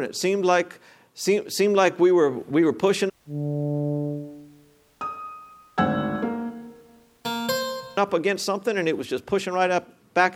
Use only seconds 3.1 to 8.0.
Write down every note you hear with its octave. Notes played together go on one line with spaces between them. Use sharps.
D3
D#6
G#1 D2 C4 F#5 E6 G#6
A#3
A#3
C5